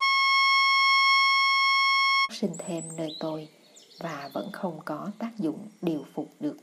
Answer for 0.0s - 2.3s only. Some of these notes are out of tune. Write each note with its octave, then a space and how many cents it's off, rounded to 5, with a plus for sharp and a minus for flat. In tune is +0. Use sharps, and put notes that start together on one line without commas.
C#6 -30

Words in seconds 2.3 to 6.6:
sinh thêm nơi tôi và vẫn không có tác dụng điều phục được